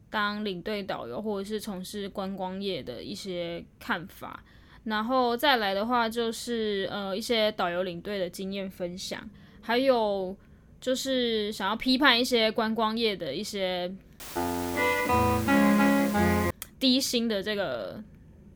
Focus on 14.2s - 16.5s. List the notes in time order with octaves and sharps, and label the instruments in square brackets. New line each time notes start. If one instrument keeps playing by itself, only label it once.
[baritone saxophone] F2
[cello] D4 B4
[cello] E2 A2 [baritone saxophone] B3
[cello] F3 G#3 [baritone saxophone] C#4
[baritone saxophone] C#4
[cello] F2 F3 [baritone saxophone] G#3